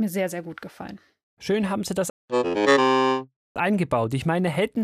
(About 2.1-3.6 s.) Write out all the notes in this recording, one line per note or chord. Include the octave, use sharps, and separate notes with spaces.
B2
F2
G#2
C#3
C3